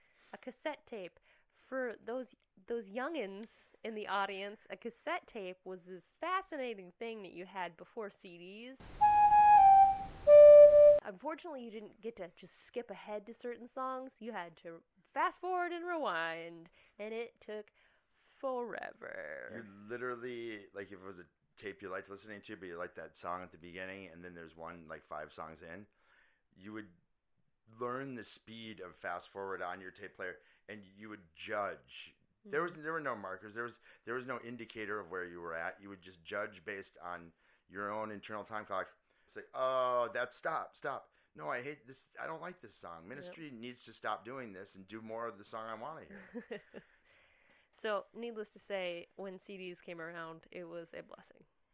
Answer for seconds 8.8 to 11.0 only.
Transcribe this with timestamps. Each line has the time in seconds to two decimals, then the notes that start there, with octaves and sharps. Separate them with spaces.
9.01 G#5
9.30 G#5
9.57 G5
10.27 D5
10.69 D5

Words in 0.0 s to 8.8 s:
a cassette tape. For those those youngins in the audience, a cassette tape was this fascinating thing that you had before CDs.